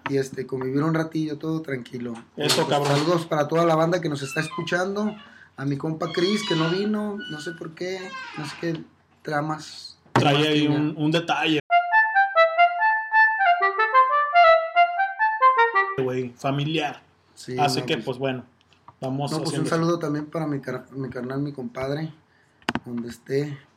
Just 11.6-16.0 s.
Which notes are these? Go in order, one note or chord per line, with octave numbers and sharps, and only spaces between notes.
F5
A5
G5
E5
F5
A5
A5
G5
F5
G4
A4
C5
D5
F5
E5
F5
G5
A5
C5
A#4
G4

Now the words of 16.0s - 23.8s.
güey, familiar. Sí, Así no, que, pues- pues bueno, vamos No, pues un saludo también para mi, car- mi carnal, mi compadre, donde esté.